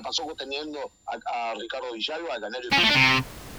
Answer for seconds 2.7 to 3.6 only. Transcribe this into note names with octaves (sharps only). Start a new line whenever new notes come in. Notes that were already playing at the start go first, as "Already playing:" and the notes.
C#4
F3
A3
D4
C3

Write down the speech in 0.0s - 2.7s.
pasó teniendo a, Ricardo Villalba, a Canario